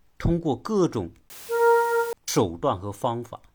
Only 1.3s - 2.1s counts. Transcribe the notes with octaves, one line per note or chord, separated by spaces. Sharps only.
A#4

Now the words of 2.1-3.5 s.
手段和方法